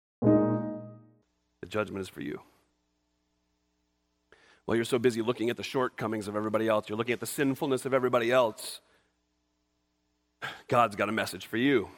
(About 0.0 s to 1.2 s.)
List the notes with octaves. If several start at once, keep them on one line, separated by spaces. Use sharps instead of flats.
A#2 G#3 D#4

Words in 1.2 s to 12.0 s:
the judgment is for you. Well, you're so busy looking at the shortcomings of everybody else, you're looking at the sinfulness of everybody else. God's got a message for you.